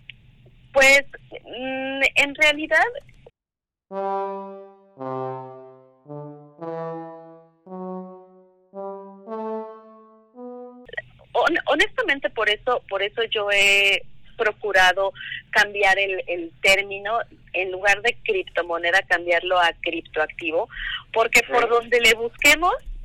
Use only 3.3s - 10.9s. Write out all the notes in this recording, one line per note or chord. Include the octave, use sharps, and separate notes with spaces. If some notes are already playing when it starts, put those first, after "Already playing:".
G3
C3
D3
E3
F#3
G3
A3
B3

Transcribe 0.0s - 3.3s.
Pues mm, en realidad,